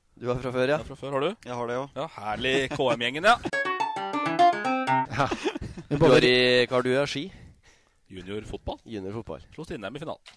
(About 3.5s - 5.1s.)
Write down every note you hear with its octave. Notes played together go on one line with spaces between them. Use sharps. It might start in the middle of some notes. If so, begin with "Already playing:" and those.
C#5
F#4
A5
G3
D4
E3
F4
G#3
C4
C3